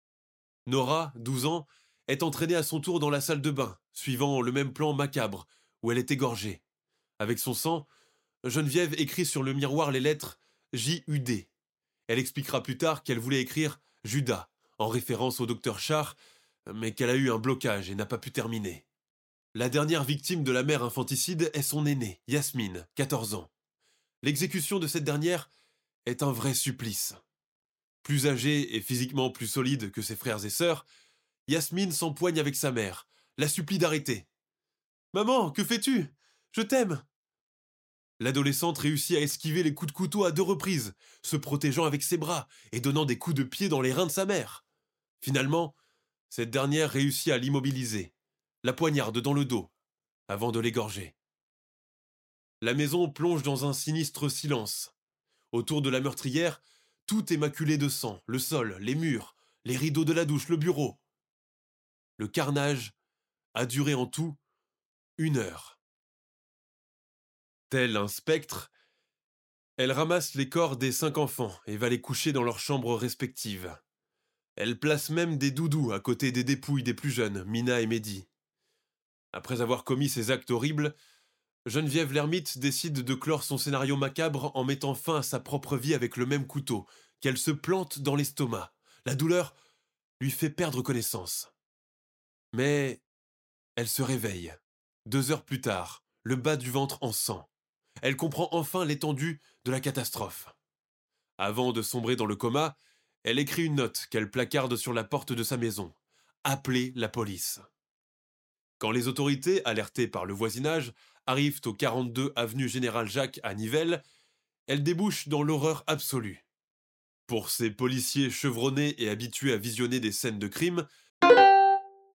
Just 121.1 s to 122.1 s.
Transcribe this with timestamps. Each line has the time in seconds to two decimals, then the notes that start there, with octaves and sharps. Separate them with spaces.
121.22 F4
121.30 B4
121.37 G4